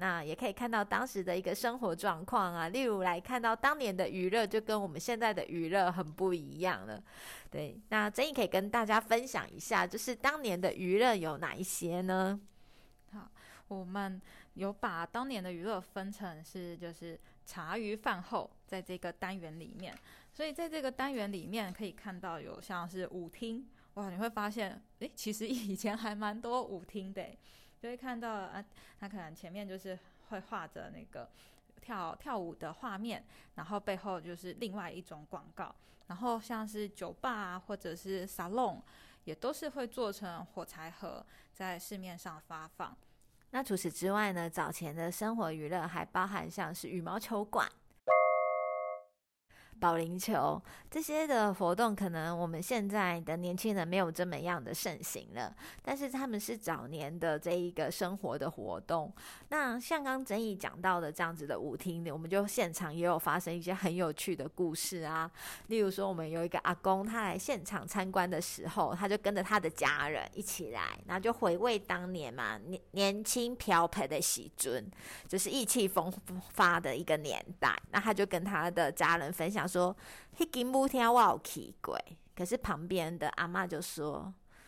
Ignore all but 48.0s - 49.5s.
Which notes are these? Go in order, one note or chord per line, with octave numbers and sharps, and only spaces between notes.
C5 D#5 F5 C#6 D#6 C7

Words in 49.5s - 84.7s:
保龄球这些的活动，可能我们现在的年轻人没有这么样的盛行了，但是他们是早年的这一个生活的活动。那像刚曾毅讲到的这样子的舞厅，我们就现场也有发生一些很有趣的故事啊。例如说，我们有一个阿公，他来现场参观的时候，他就跟着他的家人一起来，然后就回味当年嘛年年轻漂泊的喜尊，就是意气风发的一个年代。那他就跟他的家人分享。想说，迄间舞厅我有去过，可是旁边的阿妈就说